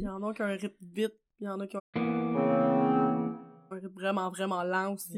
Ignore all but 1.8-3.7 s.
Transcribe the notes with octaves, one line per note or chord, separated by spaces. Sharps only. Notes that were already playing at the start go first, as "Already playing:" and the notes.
E3 A#3 B3
C#3 C4